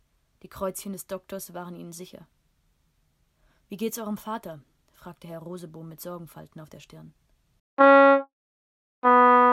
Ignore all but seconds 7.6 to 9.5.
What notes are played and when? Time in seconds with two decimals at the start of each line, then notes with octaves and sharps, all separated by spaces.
7.79 C#4
9.04 B3